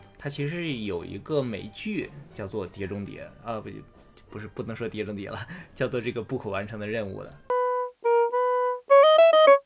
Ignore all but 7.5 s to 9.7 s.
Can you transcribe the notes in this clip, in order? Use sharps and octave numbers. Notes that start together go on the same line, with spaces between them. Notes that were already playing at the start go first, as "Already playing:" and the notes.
Already playing: B4
A#4
B4
C#5
D#5
E5
D#5
C#5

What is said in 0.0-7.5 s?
它其实是有一个美剧叫做《碟中谍》啊，不不是不能说《碟中谍》了，叫做这个不可完成的任务的，